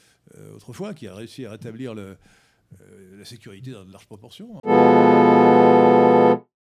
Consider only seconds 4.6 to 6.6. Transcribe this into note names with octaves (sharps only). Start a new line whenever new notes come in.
B2 F3 G#3 B3 A4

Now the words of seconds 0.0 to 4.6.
autrefois, qui a réussi à rétablir la sécurité dans de larges proportions.